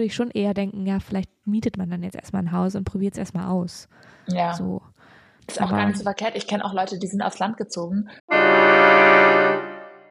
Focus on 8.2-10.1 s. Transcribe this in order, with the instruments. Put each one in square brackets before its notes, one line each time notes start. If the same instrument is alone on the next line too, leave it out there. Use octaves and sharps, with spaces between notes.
[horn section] C#3 G3 D4 D#4 F4 F#4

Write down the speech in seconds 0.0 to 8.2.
ich schon eher denken, ja, vielleicht mietet man dann jetzt erstmal ein Haus und probiert es erstmal aus. Ja. So. Ist auch gar nicht so verkehrt. Ich kenne auch Leute, die sind aufs Land gezogen